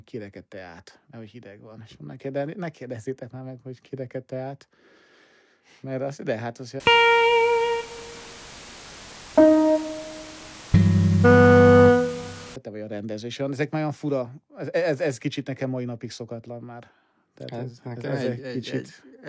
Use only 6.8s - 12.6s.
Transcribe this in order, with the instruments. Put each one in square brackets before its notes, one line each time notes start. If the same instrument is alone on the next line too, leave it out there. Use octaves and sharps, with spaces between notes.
[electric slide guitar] A#4
[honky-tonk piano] D#4
[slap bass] G2 E3 F#3
[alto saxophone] B3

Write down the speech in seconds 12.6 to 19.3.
te vagy a rendező. És ezek már olyan fura, ez, ez, ez, kicsit nekem mai napig szokatlan már. Tehát ez, ez, ez, egy, egy, kicsit... egy,